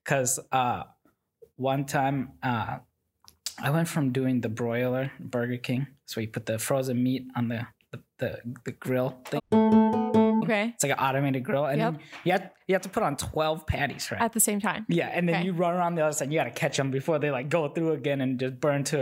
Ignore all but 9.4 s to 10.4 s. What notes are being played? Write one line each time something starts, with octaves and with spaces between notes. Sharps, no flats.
A3
A3
B3
A3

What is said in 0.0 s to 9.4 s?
because uh, one time uh, I went from doing the broiler Burger King, so you put the frozen meat on the the, the, the grill thing.